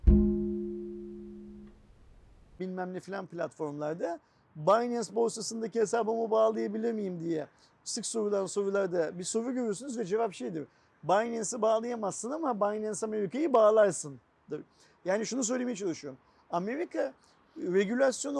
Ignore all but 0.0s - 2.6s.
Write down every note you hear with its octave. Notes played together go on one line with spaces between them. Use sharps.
G#3 F4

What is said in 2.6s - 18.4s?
bilmem ne filan platformlarda Binance borsasındaki hesabımı bağlayabilir miyim diye sık sorulan sorularda bir soru görürsünüz ve cevap şeydir. Binance'ı bağlayamazsın ama Binance Amerika'yı bağlarsın. Yani şunu söylemeye çalışıyorum. Amerika regülasyonu